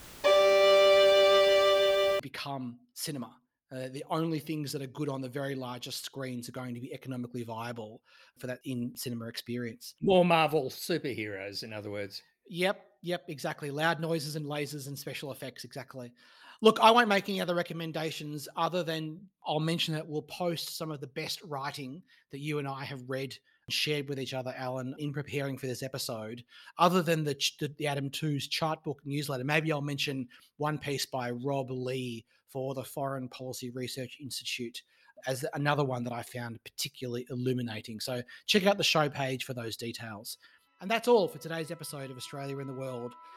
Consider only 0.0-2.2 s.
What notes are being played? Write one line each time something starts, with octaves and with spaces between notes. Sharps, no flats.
G4 D5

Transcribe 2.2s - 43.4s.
become cinema. Uh, the only things that are good on the very largest screens are going to be economically viable for that in cinema experience. More Marvel superheroes, in other words. Yep, yep, exactly. Loud noises and lasers and special effects, exactly. Look, I won't make any other recommendations other than I'll mention that we'll post some of the best writing that you and I have read and shared with each other, Alan, in preparing for this episode, other than the, the, the Adam Tooze Chartbook newsletter. Maybe I'll mention one piece by Rob Lee for the Foreign Policy Research Institute as another one that I found particularly illuminating. So check out the show page for those details. And that's all for today's episode of Australia in the World.